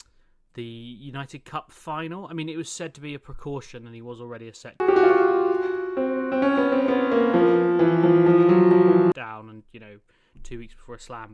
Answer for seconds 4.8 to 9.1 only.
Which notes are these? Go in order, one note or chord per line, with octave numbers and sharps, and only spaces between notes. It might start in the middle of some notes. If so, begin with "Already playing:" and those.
Already playing: F#4 G#4
G4
F#4
F4
F#4
C4
C4
C#4
B3
C4
B3
A#3
F3
E3
F3
F3
F#3
F3
E3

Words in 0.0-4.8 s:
the United Cup final. I mean, it was said to be a precaution, and he was already a set